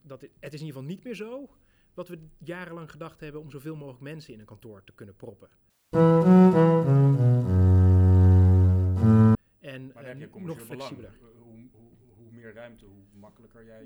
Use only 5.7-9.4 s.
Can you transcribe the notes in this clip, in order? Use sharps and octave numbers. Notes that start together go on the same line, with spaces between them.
E3
F#3
E3
C#3
B2
F#2
A2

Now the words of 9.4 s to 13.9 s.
En Maar dan heb je nog flexibeler. Eh, Hoe, hoe, hoe meer ruimte, hoe makkelijker jij...